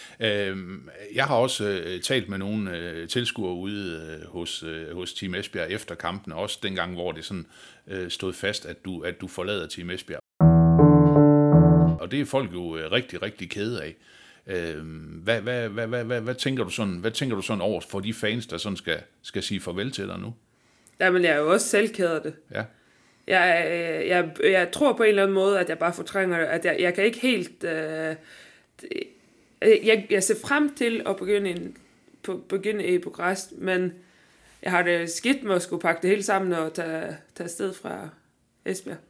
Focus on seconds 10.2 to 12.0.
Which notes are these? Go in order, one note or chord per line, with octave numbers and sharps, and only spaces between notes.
E2
D3
D3
E2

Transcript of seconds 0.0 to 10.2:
Øhm, jeg har også øh, talt med nogle øh, tilskuere ude øh, hos, øh, hos Team Esbjerg efter kampen, også dengang, hvor det sådan øh, stod fast, at du, at du forlader Team Esbjerg.